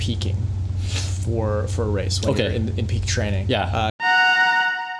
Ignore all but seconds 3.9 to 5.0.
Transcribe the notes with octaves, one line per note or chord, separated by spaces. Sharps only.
F#5 A#5